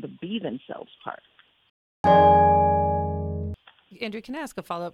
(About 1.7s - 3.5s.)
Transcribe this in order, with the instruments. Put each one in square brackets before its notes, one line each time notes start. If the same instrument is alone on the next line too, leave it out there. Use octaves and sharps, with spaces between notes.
[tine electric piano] F2 D#3 G#3 [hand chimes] D5 G#5